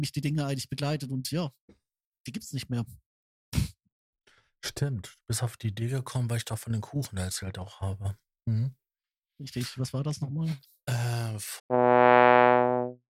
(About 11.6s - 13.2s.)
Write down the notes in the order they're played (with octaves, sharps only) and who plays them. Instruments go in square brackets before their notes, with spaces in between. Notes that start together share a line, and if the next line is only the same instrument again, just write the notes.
[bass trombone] B2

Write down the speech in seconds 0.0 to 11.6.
mich die Dinge eigentlich begleitet und ja, die gibt's nicht mehr. Stimmt. Du bist auf die Idee gekommen, weil ich da von den Kuchen erzählt auch habe. Mhm. Richtig, was war das nochmal? Äh,